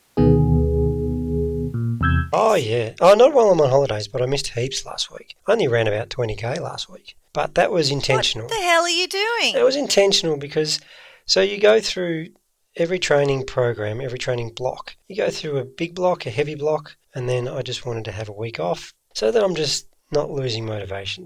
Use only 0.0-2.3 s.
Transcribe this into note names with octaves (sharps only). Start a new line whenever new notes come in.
D2 B2 D#3 B3 G#4
A#2
E2 C3 E6 G6 G#6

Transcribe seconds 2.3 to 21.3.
Oh yeah. Oh, not while I'm on holidays, but I missed heaps last week. I only ran about 20k last week, but that was intentional. What the hell are you doing? That was intentional because so you go through every training program, every training block. You go through a big block, a heavy block, and then I just wanted to have a week off so that I'm just not losing motivation.